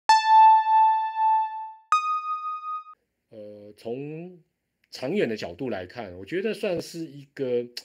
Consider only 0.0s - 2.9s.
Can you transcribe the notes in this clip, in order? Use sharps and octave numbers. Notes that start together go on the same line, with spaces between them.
A5
D#6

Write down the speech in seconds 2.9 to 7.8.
呃，从长远的角度来看，我觉得算是一个